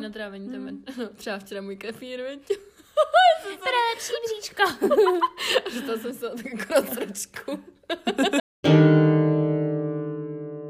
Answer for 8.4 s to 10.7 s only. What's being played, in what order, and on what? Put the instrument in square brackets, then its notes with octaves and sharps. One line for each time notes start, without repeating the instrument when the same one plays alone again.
[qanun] D3 D#3 G3 D4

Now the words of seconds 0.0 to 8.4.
Na trávení, to Hmm. no, třeba včera můj kefír, viď? Lepší bříčko. Dostala jsem se tak akorát srčku.